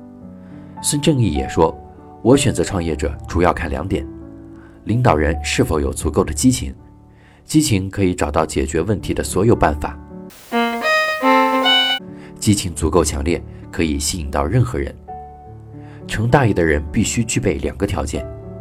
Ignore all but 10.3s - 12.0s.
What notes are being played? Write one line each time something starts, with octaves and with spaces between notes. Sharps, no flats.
A#3
D#5
C4 A4
F#5 G5